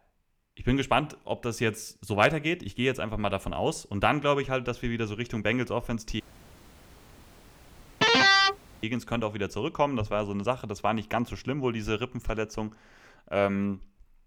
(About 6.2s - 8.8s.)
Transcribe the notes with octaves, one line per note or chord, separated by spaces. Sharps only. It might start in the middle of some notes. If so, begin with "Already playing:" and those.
A4
A#4
C4
G4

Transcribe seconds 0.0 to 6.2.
ich bin gespannt, ob das jetzt so weitergeht. Ich gehe jetzt einfach mal davon aus. Und dann glaube ich halt, dass wir wieder so Richtung Bengals Offense, T.